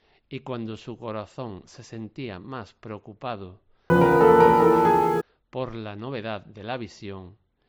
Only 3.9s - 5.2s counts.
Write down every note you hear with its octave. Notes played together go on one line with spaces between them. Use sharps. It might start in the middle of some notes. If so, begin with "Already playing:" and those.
Already playing: E2 C#3 F3 B4
A#4
A#3 A4
A#4
E3 A4
G#4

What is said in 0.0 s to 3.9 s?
y cuando su corazón se sentía más preocupado